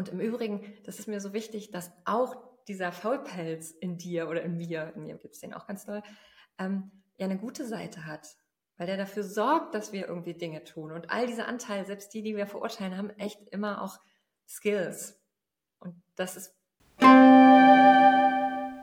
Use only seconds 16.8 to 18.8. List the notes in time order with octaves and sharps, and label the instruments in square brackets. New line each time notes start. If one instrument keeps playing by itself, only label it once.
[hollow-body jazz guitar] C4 C5 [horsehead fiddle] D5 G5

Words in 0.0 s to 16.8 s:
Und im Übrigen, das ist mir so wichtig, dass auch dieser Faulpelz in dir oder in mir, in mir gibt es den auch ganz doll, ähm, ja eine gute Seite hat weil der dafür sorgt, dass wir irgendwie Dinge tun. Und all diese Anteile, selbst die, die wir verurteilen, haben echt immer auch Skills. Und das ist,